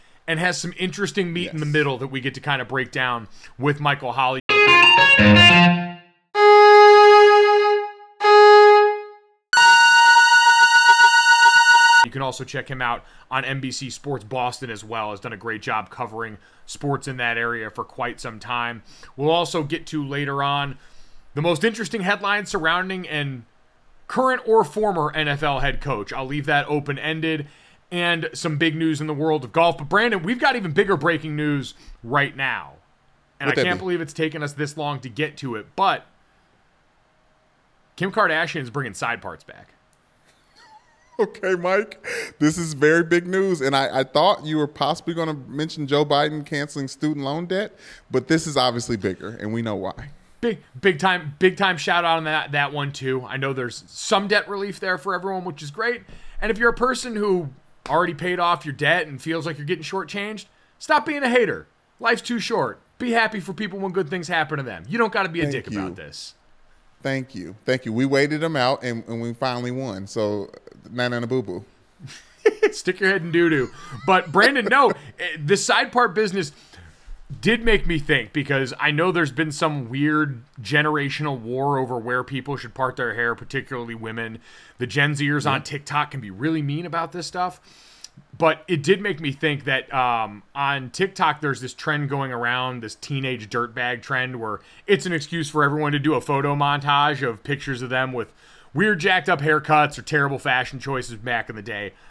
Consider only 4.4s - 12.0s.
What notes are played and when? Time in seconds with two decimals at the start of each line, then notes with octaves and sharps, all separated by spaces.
4.50 G#4
4.68 F4
4.83 A#5
4.98 C#5
5.19 G#2
5.36 F4
5.50 F3
6.36 G#4
8.22 G#4
9.53 A#5 F#6